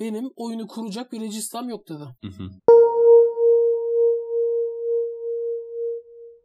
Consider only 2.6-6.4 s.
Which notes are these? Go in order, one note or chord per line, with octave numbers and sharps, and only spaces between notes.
A#4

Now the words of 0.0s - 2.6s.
Benim oyunu kuracak bir recistam yok dedi. Hı hı.